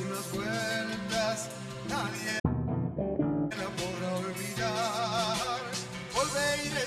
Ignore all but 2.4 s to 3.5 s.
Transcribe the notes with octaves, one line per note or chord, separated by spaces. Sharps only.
D#2 B2 D#3
F2 B2 D3 E3
D2 F#3 G3
A1 D3 D4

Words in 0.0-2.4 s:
y más vueltas, nadie